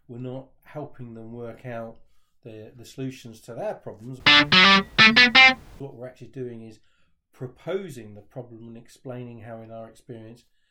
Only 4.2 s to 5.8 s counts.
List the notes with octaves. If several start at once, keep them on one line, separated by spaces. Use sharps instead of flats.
D3
F#3
G3
A3
B3
C4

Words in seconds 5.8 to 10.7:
What we're actually doing is proposing the problem and explaining how, in our experience,